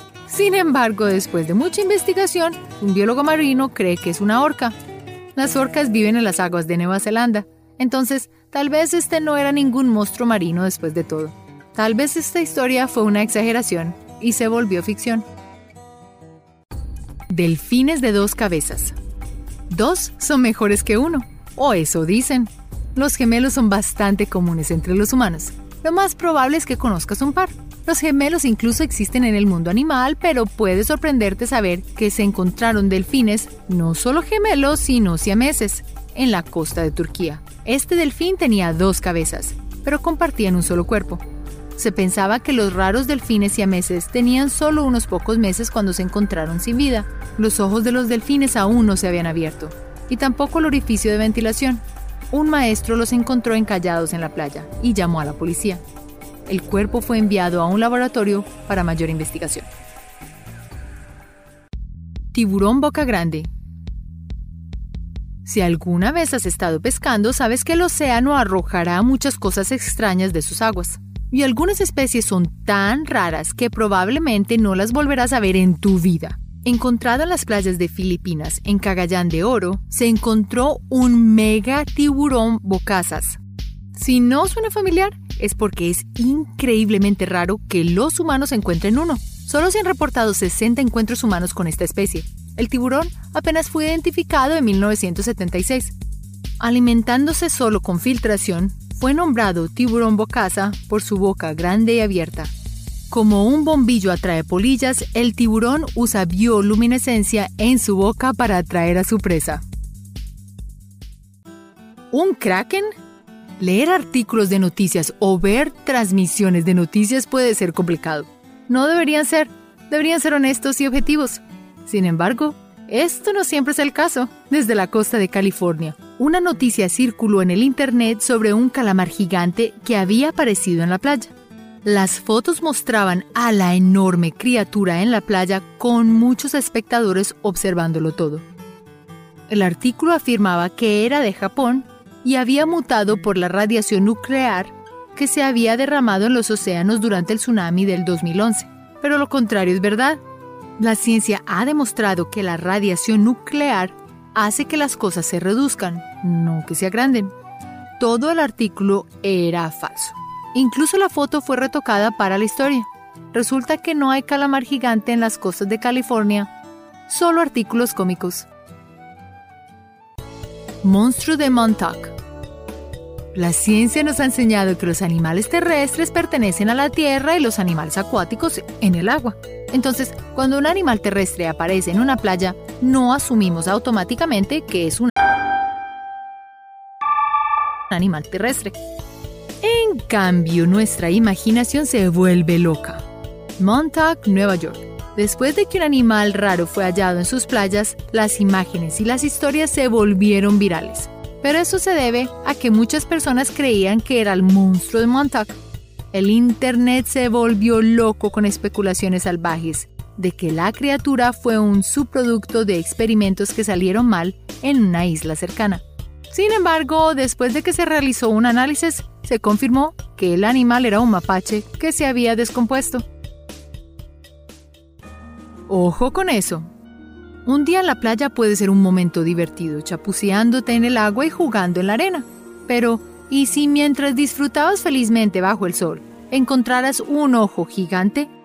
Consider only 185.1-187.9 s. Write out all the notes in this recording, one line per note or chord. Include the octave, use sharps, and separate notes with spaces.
G5 G6
A5 D6